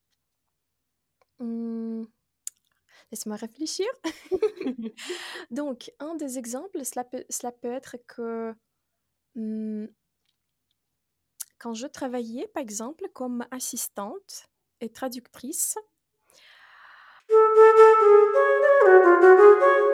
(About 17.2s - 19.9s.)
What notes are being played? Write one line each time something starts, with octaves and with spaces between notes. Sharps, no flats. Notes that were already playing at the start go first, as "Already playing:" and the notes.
A4
A4
A4
G#4
C#5
D5
C#5
G#4
F#4
F4
F#4
G#4
C#5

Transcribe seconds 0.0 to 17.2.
hmm, Laisse-moi réfléchir. Donc, un des exemples, cela peut, cela peut être que hmm, quand je travaillais, par exemple, comme assistante et traductrice,